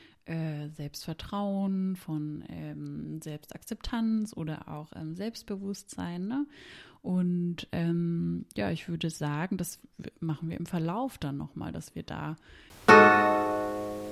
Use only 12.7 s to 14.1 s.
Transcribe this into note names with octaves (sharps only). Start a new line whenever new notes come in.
G#2 F#4 A4 D#5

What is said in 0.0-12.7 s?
äh, Selbstvertrauen von ähm, Selbstakzeptanz oder auch ähm, Selbstbewusstsein. Ne? Und ähm, ja, ich würde sagen, das machen wir im Verlauf dann nochmal, dass wir da